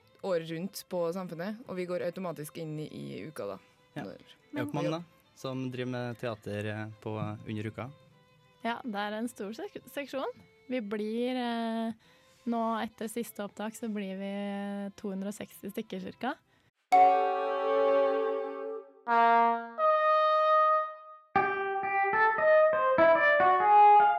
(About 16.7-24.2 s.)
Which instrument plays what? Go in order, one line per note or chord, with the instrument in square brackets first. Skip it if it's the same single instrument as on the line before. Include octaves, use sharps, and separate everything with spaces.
[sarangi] C#4 [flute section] G4 A4 [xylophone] F#5
[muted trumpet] A#3
D#5
[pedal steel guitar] G4
G4
A4
D#5
C5
E4
D5
F#4
G#4
F5